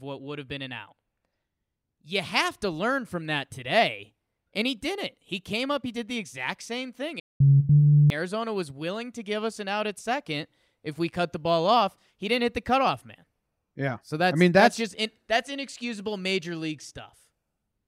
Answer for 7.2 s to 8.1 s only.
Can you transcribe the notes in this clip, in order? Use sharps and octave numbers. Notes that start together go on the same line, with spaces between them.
C#3
D3